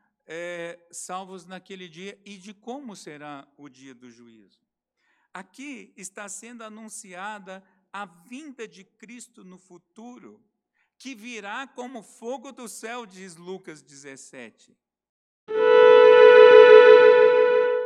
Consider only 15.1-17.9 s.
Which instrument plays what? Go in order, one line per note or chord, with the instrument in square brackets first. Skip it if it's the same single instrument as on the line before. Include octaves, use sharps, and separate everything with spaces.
[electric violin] A4 B4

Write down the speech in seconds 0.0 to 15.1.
é, salvos naquele dia e de como será o dia do juízo. Aqui está sendo anunciada a vinda de Cristo no futuro, que virá como fogo do céu, diz Lucas 17.